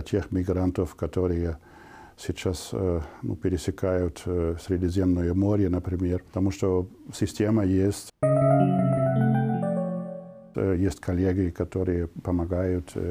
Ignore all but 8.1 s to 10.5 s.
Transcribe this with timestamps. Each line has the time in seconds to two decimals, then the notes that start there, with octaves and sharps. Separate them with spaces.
8.23 C#3 D#5
8.36 E5
8.41 C#3
8.51 F5
8.60 F#3
8.79 C3 E5
8.93 C3 E5
9.06 F#5
9.16 A3
9.21 F#5
9.34 A3 G5
9.49 F#5
9.54 F3
9.63 D5
9.77 C#5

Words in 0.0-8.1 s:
тех мигрантов, которые сейчас э, ну, пересекают э, Средиземное море, например, потому что система есть,